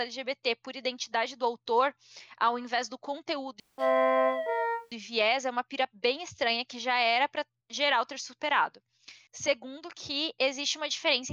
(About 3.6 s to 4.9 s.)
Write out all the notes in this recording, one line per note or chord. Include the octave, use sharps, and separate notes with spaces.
C4 E5
A#4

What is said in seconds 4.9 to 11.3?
e viés, é uma pira bem estranha que já era para geral ter superado. Segundo, que existe uma diferença